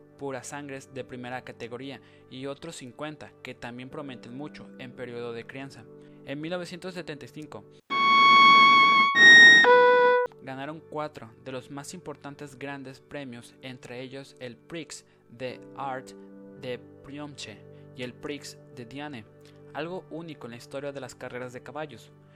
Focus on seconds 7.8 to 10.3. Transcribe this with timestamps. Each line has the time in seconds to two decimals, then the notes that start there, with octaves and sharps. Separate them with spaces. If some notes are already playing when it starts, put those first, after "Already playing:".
7.97 C#6
9.18 A#6
9.67 B4